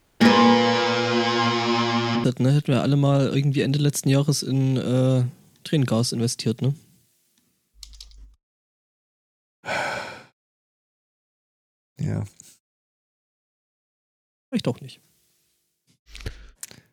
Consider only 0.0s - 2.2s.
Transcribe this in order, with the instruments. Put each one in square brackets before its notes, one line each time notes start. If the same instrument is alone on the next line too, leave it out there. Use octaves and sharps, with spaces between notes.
[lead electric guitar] A#2 [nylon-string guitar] A#3 B4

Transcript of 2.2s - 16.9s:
hätten, ne, hätten wir alle mal irgendwie Ende letzten Jahres in äh, Tränengas investiert, ne? Ja. Vielleicht auch nicht.